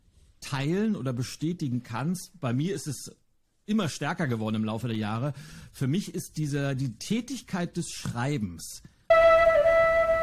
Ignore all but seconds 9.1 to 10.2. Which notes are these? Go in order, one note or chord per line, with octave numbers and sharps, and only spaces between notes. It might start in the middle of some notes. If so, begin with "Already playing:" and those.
Already playing: E5
E5
D5
E5
E5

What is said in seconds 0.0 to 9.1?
teilen oder bestätigen kannst. Bei mir ist es immer stärker geworden im Laufe der Jahre. Für mich ist diese, die Tätigkeit des Schreibens